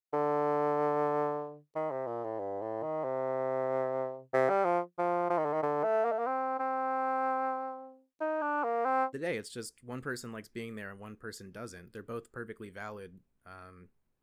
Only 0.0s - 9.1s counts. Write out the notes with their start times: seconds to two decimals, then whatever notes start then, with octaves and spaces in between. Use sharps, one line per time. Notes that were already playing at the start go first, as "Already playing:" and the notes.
0.13 D3
1.76 D#3
1.91 C3
2.07 A#2
2.24 A2
2.39 G2
2.62 A2
2.83 D#3
3.04 C3
4.33 C3
4.49 G3
4.65 F3
4.98 F3
5.30 F3
5.38 D#3
5.45 D3
5.53 D#3
5.63 D3
5.83 A3
6.05 A#3
6.12 A3
6.19 A#3
6.27 C4
6.59 C4
8.21 D#4
8.42 D4
8.64 A#3
8.85 C4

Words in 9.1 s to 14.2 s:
the day, it's just one person likes being there and one person doesn't. They're both perfectly valid um,